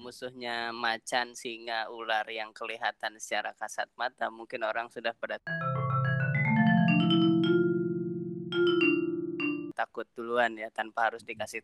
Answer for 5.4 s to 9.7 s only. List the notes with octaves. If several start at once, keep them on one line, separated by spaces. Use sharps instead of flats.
E3
C3
A2
C3
E3
D3
G#3
A3
F3
F3
E3
D4
E4
E4
E4
F4
F4
E4
D4
D4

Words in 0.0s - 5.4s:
musuhnya macan singa ular yang kelihatan secara kasat mata mungkin orang sudah pada